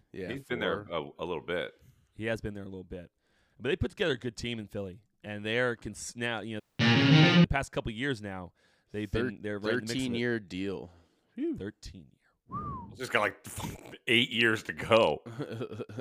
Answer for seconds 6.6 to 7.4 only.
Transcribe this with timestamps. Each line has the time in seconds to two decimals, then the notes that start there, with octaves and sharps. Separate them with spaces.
6.80 A#2
6.95 C#3
7.11 D#3
7.22 F3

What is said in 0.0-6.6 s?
Yeah, He's been there a, a little bit. He has been there a little bit, but they put together a good team in Philly, and they're cons- now you know